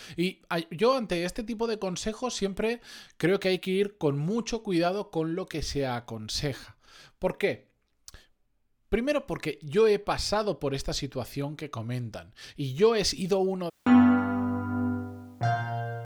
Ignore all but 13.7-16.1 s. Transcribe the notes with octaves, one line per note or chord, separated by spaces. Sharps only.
G2 B3 F6
A#2 F5 G6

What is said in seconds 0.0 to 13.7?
Y yo ante este tipo de consejos siempre creo que hay que ir con mucho cuidado con lo que se aconseja. ¿Por qué? Primero porque yo he pasado por esta situación que comentan y yo he sido uno